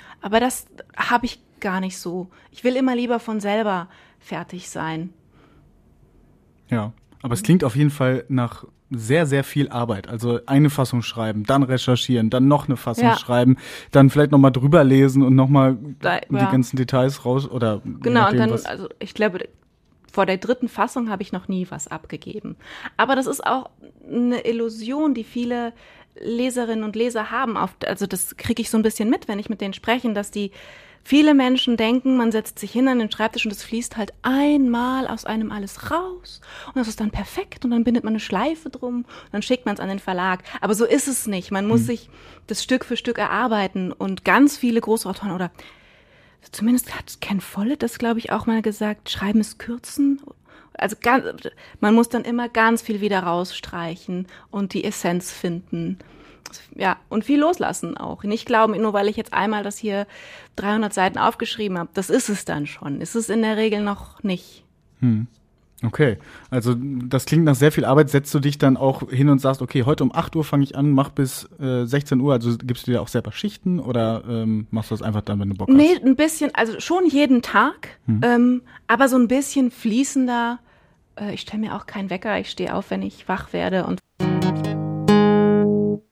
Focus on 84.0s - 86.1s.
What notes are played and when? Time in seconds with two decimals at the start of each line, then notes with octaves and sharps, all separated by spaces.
84.20 G#2 D#3 F#3
84.42 F#3
84.64 G#3
85.08 G#3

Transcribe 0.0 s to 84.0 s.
aber das habe ich gar nicht so. Ich will immer lieber von selber fertig sein. Ja, aber es klingt auf jeden Fall nach sehr, sehr viel Arbeit. Also eine Fassung schreiben, dann recherchieren, dann noch eine Fassung ja. schreiben, dann vielleicht nochmal drüber lesen und nochmal ja. die ganzen Details raus oder. Genau, und dann, also ich glaube, vor der dritten Fassung habe ich noch nie was abgegeben. Aber das ist auch eine Illusion, die viele Leserinnen und Leser haben. also das kriege ich so ein bisschen mit, wenn ich mit denen spreche, dass die Viele Menschen denken, man setzt sich hin an den Schreibtisch und es fließt halt einmal aus einem alles raus und das ist dann perfekt und dann bindet man eine Schleife drum und dann schickt man es an den Verlag. Aber so ist es nicht. Man muss hm. sich das Stück für Stück erarbeiten und ganz viele Großautoren oder zumindest hat Ken Follett das, glaube ich, auch mal gesagt, schreiben ist kürzen. Also ganz, man muss dann immer ganz viel wieder rausstreichen und die Essenz finden ja, und viel loslassen auch. Nicht glauben, nur weil ich jetzt einmal das hier 300 Seiten aufgeschrieben habe, das ist es dann schon. Ist es in der Regel noch nicht. Hm. Okay, also das klingt nach sehr viel Arbeit. Setzt du dich dann auch hin und sagst, okay, heute um 8 Uhr fange ich an, mach bis äh, 16 Uhr. Also gibst du dir auch selber Schichten oder ähm, machst du das einfach dann, wenn du Bock nee, hast? Nee, ein bisschen, also schon jeden Tag, hm. ähm, aber so ein bisschen fließender äh, ich stelle mir auch keinen Wecker, ich stehe auf, wenn ich wach werde und